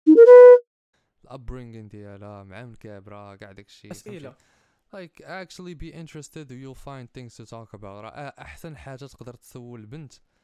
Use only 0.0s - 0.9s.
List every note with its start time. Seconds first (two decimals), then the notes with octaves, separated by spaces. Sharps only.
0.07 D#4
0.16 A#4
0.26 B4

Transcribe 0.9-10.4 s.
ال upbringing ديالها مع من كابره كاع داكشي أسئلة. Like actually be interested you'll find things to talk about. راه أحسن حاجة تقدر تسول البنت